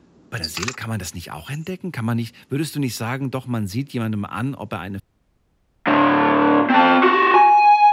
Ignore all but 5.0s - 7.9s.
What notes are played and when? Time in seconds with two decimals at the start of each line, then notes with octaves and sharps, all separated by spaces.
5.87 A2 D3
6.70 C4 A5
7.03 F#4 G4
7.34 G#5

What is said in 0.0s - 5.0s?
bei der Seele kann man das nicht auch entdecken? Kann man nicht, würdest du nicht sagen, doch, man sieht jemandem an, ob er eine